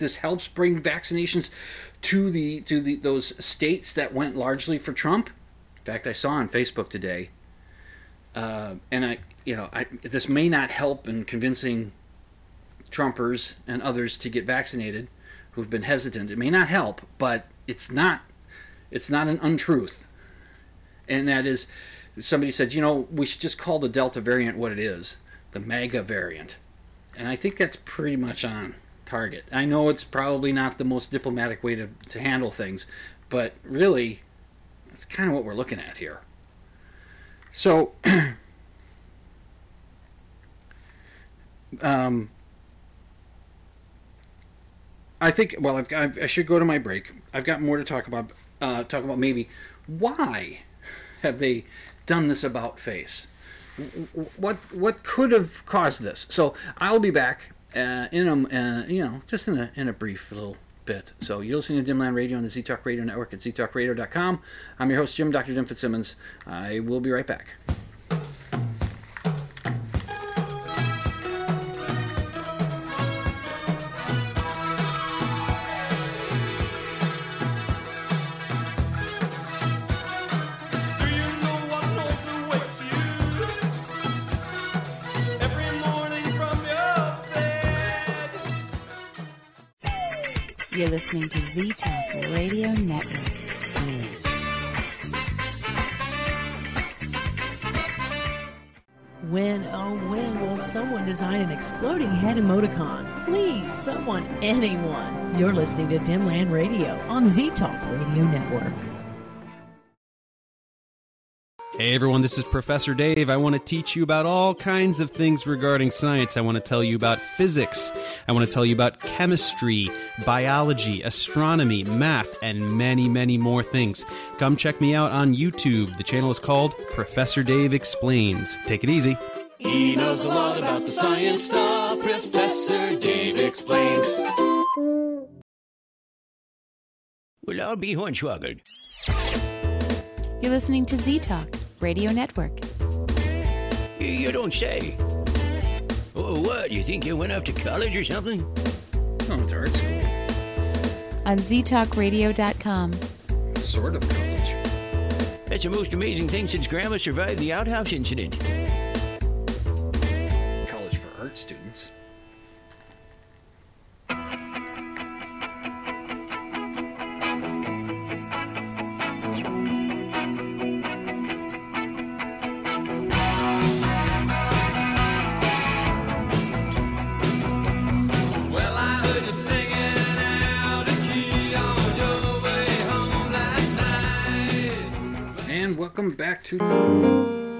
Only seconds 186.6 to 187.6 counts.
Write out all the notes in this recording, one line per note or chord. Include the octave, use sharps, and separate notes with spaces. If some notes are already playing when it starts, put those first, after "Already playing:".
Already playing: F3 G#3
G3 A#3 D4
G2
A#3 C4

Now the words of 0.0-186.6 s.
this helps bring vaccinations to the to the those states that went largely for Trump. In fact, I saw on Facebook today uh, and I, you know, I, this may not help in convincing Trumpers and others to get vaccinated who've been hesitant. It may not help, but it's not, it's not an untruth. And that is, somebody said, you know, we should just call the Delta variant what it is, the MAGA variant. And I think that's pretty much on target. I know it's probably not the most diplomatic way to, to handle things, but really, that's kind of what we're looking at here. So, um, I think. Well, I've got, I should go to my break. I've got more to talk about. Uh, talk about maybe why have they done this about face? What what could have caused this? So I'll be back uh, in a uh, you know just in a in a brief little bit. So you're listening to Dimland Radio on the ZTalk Radio Network at ztalkradio.com. I'm your host, Jim, Dr. Jim Fitzsimmons. I will be right back. You're listening to Z Talk Radio Network. When, oh, when will someone design an exploding head emoticon? Please, someone, anyone. You're listening to Dimland Radio on Z Talk Radio Network. Hey everyone, this is Professor Dave. I want to teach you about all kinds of things regarding science. I want to tell you about physics. I want to tell you about chemistry, biology, astronomy, math, and many, many more things. Come check me out on YouTube. The channel is called Professor Dave Explains. Take it easy. He knows a lot about the science stuff. Professor Dave explains. Well, I'll be hornswoggled. You're listening to Z Talk Radio Network. You, you don't say. Oh, what? You think you went off to college or something? Oh, to art school. On ztalkradio.com. Sort of college. That's the most amazing thing since Grandma survived the outhouse incident. College for art students. To